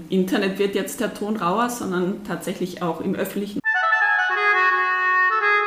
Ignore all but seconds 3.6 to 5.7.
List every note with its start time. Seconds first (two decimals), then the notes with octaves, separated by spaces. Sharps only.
3.65 A5
3.74 F#5
3.83 E5
3.92 A5
4.01 G#5
4.18 F#5
4.30 F#4
4.36 G#4
4.54 F#4
4.71 F#4
5.30 A4
5.41 G#4